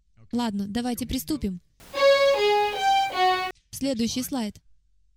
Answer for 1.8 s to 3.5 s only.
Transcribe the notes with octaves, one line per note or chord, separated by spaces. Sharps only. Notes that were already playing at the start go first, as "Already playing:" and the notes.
C#5
G#4
G5
F#4